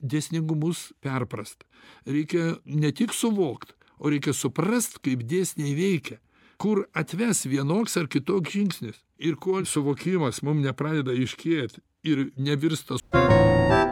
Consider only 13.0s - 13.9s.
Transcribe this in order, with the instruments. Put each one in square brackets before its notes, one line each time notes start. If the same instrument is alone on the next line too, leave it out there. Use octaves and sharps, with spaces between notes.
[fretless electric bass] D#2 C3 [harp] B3 C4 F4 [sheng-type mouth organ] C#5 F5
[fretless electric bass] D#1 E3 [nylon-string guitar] A2 D3 C#5 [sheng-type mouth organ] A#5
[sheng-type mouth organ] E4 G4 A5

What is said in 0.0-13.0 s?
dėsningumus perprast. Reikia ne tik suvokt o reikia suprast kaip dėsniai veikia kur atves vienoks ar kitoks žingsnis. Ir kol suvokimas mum nepradeda aiškėt ir nevirsta